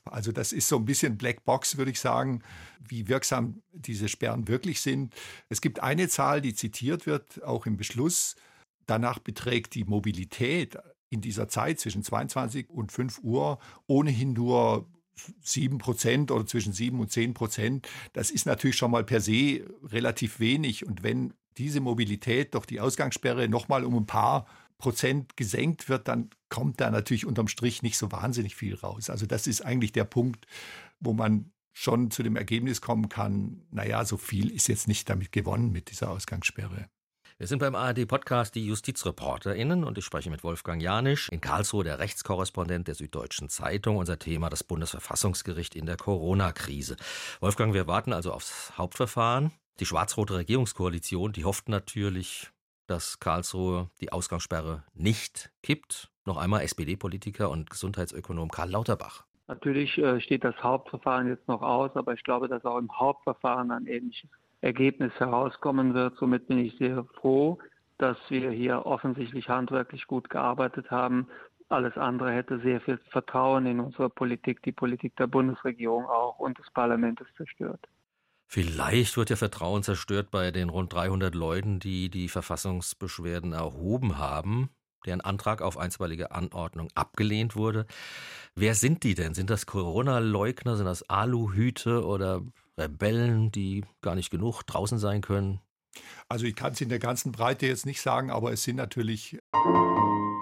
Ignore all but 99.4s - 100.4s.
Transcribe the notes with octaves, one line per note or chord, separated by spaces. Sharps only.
A#5 C6
F3 A3 C#4 E4
A#5 C6
G#2 A#5 C6